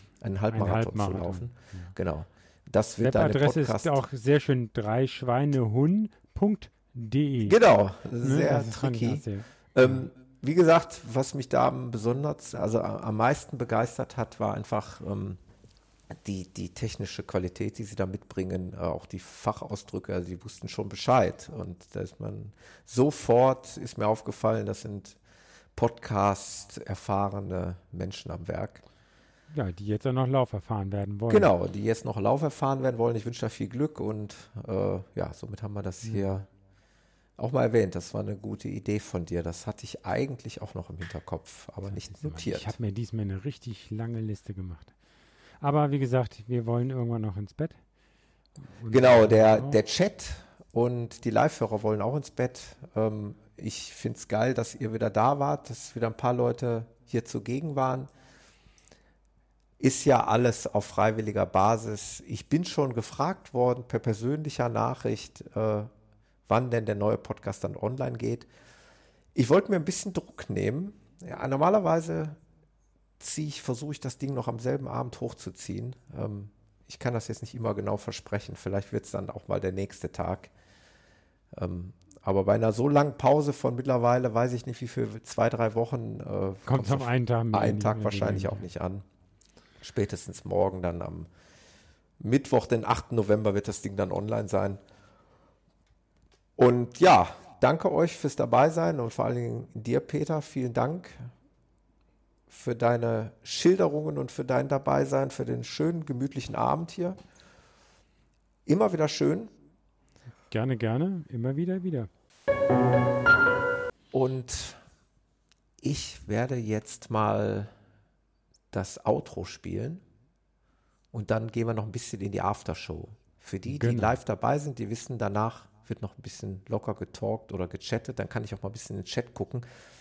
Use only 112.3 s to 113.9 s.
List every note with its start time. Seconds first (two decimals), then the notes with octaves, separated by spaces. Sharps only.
112.48 C#5
112.69 B2
112.93 C#5
113.26 F6
113.46 B4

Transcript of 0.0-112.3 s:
einen Halbmarathon, Halbmarathon, zu laufen. Genau. Das wird eine Webadresse Podcast. ist auch sehr schön dreischweinehund.de. genau, Ne, sehr ich tricky. Ähm, wie gesagt, was mich da besonders, also am meisten begeistert hat, war einfach ähm, die, die technische Qualität, die sie da mitbringen, äh, auch die Fachausdrücke, also die wussten schon Bescheid. Und da ist man sofort, ist mir aufgefallen, das sind Podcast erfahrene Menschen am Werk. Ja, die jetzt auch noch Lauf erfahren werden wollen. Genau, die jetzt noch Lauf erfahren werden wollen. Ich wünsche da viel Glück und äh, ja, somit haben wir das hier auch mal erwähnt. Das war eine gute Idee von dir. Das hatte ich eigentlich auch noch im Hinterkopf, aber nicht notiert. Ich habe mir diesmal eine richtig lange Liste gemacht. Aber wie gesagt, wir wollen irgendwann noch ins Bett. Und Genau, der, der Chat und die Live-Hörer wollen auch ins Bett. Ähm, ich finde es geil, dass ihr wieder da wart, dass wieder ein paar Leute hier zugegen waren. Ist ja alles auf freiwilliger Basis. Ich bin schon gefragt worden per persönlicher Nachricht, äh, wann denn der neue Podcast dann online geht. Ich wollte mir ein bisschen Druck nehmen. Ja, normalerweise ziehe ich, versuche ich das Ding noch am selben Abend hochzuziehen. Ähm, ich kann das jetzt nicht immer genau versprechen. Vielleicht wird es dann auch mal der nächste Tag. Ähm, aber bei einer so langen Pause von mittlerweile, weiß ich nicht, wie viel, zwei, drei Wochen, äh, Kommt kommt's auf einen Tag einen Tag wahrscheinlich auch nicht an. Spätestens morgen dann am Mittwoch, den 8. November wird das Ding dann online sein. Und ja, danke euch fürs Dabeisein und vor allen Dingen dir, Peter, vielen Dank für deine Schilderungen und für dein Dabeisein, für den schönen, gemütlichen Abend hier. Immer wieder schön. Gerne, gerne. Immer wieder, wieder.